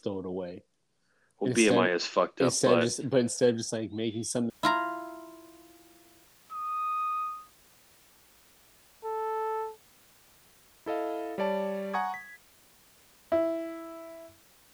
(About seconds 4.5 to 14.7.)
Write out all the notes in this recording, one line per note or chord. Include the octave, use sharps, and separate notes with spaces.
E4 F4 A#5
D#6
A4
E4 A4 D#5 F5
G3 C#5 D5 A5
F#5 G#5 A#5 C#6 D#6 G#6
B6
E4